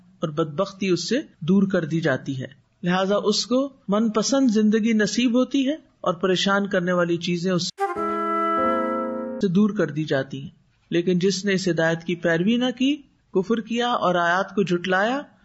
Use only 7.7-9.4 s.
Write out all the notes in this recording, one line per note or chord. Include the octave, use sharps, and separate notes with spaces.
G4
F4
G#3 E4
C4
A#3